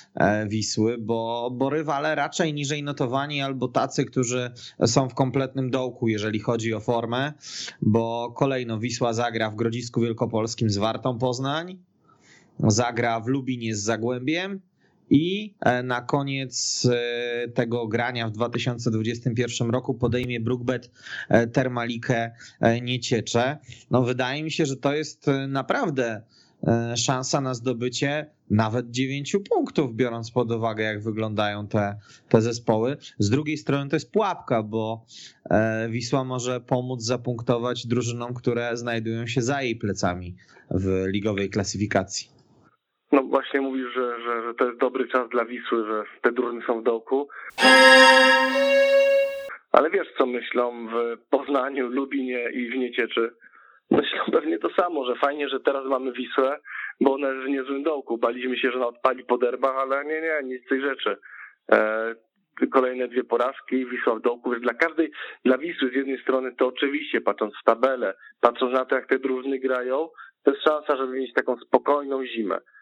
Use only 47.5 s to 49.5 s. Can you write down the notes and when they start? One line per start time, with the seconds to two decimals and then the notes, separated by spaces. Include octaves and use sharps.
47.61 C4 A#5 G#6
48.50 C#5